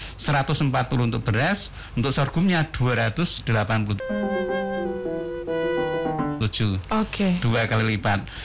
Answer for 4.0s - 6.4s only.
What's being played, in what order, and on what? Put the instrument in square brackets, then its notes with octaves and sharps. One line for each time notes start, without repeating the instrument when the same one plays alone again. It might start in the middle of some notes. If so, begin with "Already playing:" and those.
Already playing: [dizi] C5
[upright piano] G#3
G3
F#3
G3
F3
[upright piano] F#3 [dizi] B4
[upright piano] E3
F3
[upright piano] E3 [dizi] B4
[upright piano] F3
D#3
E3
D#3
D3